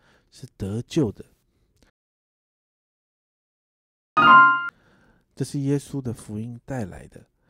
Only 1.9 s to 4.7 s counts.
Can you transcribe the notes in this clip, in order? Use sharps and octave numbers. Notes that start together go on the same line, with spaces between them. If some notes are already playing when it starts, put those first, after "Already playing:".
D#6
F6
C6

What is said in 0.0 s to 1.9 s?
是得救的，